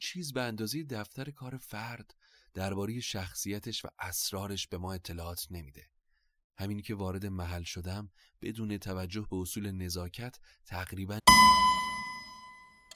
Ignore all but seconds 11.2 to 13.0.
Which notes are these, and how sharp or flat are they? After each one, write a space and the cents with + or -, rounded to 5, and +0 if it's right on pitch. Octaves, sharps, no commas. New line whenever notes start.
B5 +35